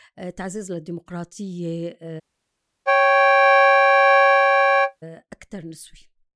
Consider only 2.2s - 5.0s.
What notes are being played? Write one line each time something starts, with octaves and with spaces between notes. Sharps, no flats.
C#5 G5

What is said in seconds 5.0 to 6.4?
أكثر نسوي.